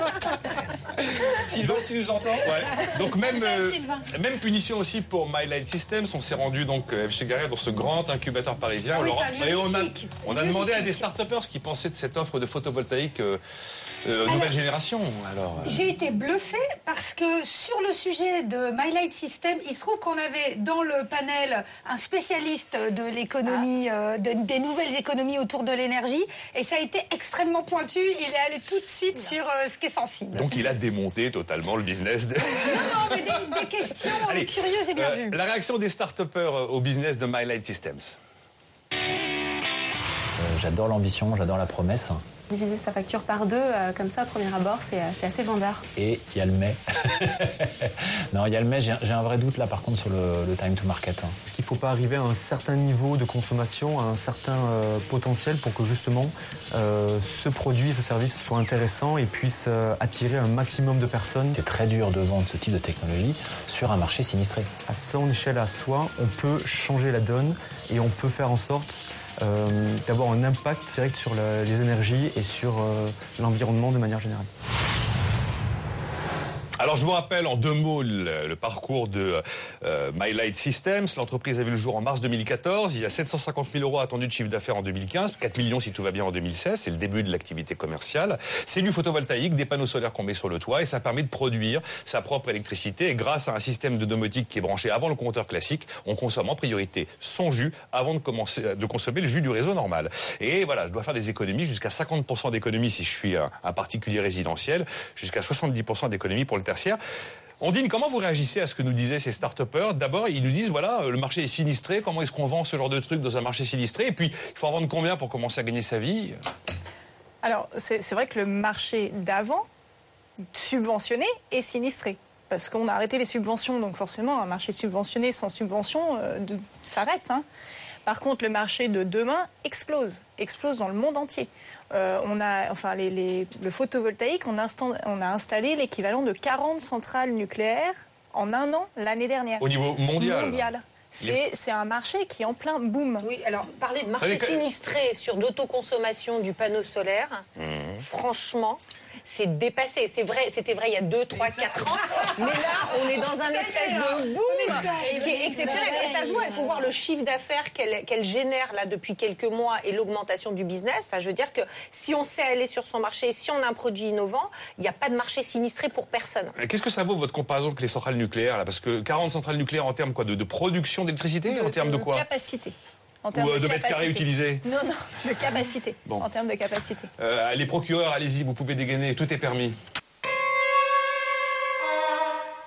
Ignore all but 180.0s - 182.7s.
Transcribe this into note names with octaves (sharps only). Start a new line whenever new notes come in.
C5 C#5
D#4